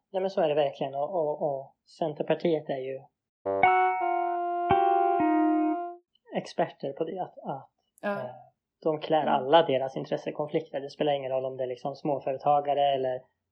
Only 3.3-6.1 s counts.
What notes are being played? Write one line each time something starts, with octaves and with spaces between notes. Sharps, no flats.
G2
F#4 F#5 A#5 E6
F4
F#4 G4
D#4